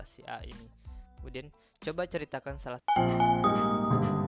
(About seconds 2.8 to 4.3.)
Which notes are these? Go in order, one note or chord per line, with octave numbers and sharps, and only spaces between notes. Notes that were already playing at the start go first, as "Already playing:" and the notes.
G#5
A#1 A#2 F3 C4 F4 G5
G#5
G#2 G3 A#3 D#4 D#6
G#1 G2 D3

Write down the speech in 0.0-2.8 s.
si A ini. Kemudian coba ceritakan salah